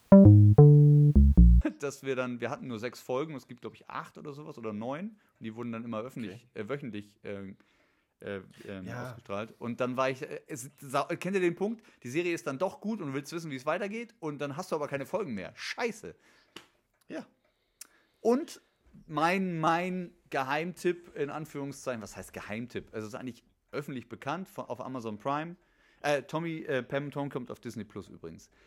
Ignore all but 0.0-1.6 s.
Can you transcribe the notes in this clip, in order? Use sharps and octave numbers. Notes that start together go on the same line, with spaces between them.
G3
G#2
D3
C#2
A#1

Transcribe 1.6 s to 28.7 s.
dass wir dann, wir hatten nur sechs Folgen, es gibt glaube ich acht oder sowas oder neun und die wurden dann immer öffentlich, äh, wöchentlich äh, äh, ähm, Ja. ausgestrahlt. Und dann war ich, äh, es, kennt ihr den Punkt? Die Serie ist dann doch gut und du willst wissen, wie es weitergeht und dann hast du aber keine Folgen mehr. Scheiße. Ja. Und mein, mein Geheimtipp, in Anführungszeichen, was heißt Geheimtipp? Also es ist eigentlich öffentlich bekannt von, auf Amazon Prime. Äh, Tommy, äh, Pam Tom kommt auf Disney Plus übrigens.